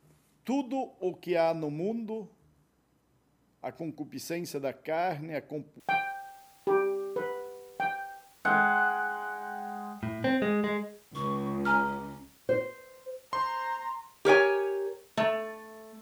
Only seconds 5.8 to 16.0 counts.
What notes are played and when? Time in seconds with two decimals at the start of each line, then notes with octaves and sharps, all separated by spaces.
5.89 G5
6.67 G4
7.16 B4
7.80 G5
8.45 G#3 F#5 G5
10.03 A2
10.24 C4
10.42 G#3
10.64 G#3
11.15 C#2 C#6
11.65 C#4 G#5 A#5 F6
12.49 C5
13.33 C5 A#5 C6
14.25 G4 A#4 C#5 G#5
15.17 A3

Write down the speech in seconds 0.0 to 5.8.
tudo o que há no mundo, a concupiscência da carne, a